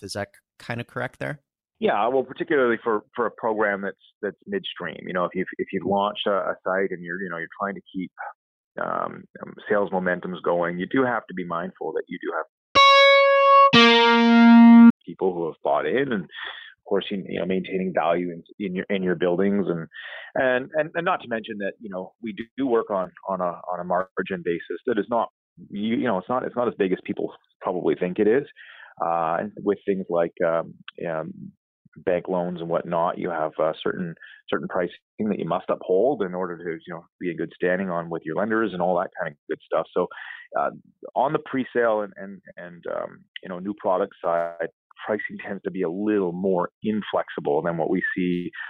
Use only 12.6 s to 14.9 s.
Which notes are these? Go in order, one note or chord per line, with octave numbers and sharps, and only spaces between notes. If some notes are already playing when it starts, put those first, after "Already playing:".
C#5
A#3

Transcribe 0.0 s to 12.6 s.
Is that kind of correct there? Yeah, well, particularly for, for a program that's that's midstream. You know, if you've if you've launched a, a site and you're you know you're trying to keep um, um sales momentums going, you do have to be mindful that you do have